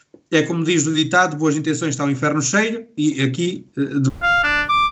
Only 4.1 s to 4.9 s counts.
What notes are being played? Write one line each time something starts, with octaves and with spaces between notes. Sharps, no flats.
F5
D4
D6